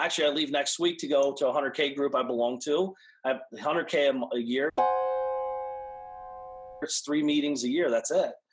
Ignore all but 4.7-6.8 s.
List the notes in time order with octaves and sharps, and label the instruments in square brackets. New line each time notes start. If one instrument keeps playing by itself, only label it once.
[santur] C5 F#5 G#5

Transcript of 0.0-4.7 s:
Actually, I leave next week to go to a 100K group I belong to. I have 100K a year.